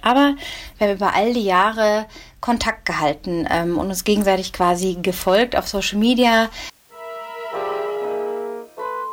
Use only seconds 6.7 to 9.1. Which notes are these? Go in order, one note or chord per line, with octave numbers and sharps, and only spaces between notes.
A#4 E5 B5
F3 G4 G#4 D5 E6
A#3 D#4 D#5
A3 B4 B5 C6